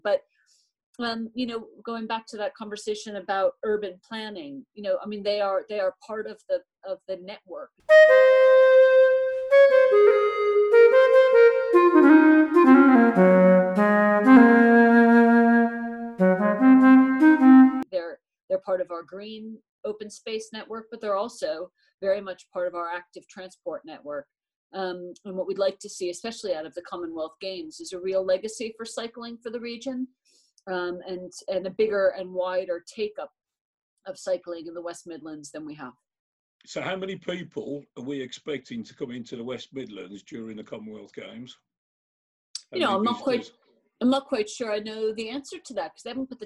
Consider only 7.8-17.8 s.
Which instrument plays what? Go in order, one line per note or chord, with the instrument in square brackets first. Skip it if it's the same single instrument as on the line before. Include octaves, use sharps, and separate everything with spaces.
[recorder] D#5
C5
C#5
C5
G#4
A#4
G#4
A#4
C5
C5
A#4
F4
D#4
C#4
D#4
F4
C4
C#4
C4
A#3
F#3
G#3
C4
A#3
F#3
G#3
C4
C4
D#4
C4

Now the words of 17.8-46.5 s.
They're they're part of our green open space network, but they're also very much part of our active transport network. Um, and what we'd like to see, especially out of the Commonwealth Games, is a real legacy for cycling for the region um, and and a bigger and wider take up of cycling in the West Midlands than we have. So, how many people are we expecting to come into the West Midlands during the Commonwealth Games? How you know, I'm not quite. I'm not quite sure I know the answer to that because they haven't put the